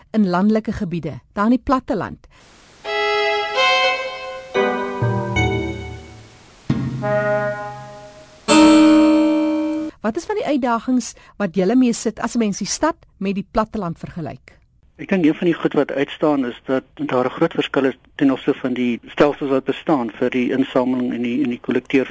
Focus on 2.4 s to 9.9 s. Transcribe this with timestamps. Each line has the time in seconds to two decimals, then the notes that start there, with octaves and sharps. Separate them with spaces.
2.85 G#4 E5
3.56 C5 F#5
4.54 G3 G#3 B3 G4 B4 F#5
5.02 A#2 G3
5.36 D#2 A2 F#5 C#7
6.69 C3 A#3 C4
7.03 G#3 D#5
8.48 A3 D4 D#4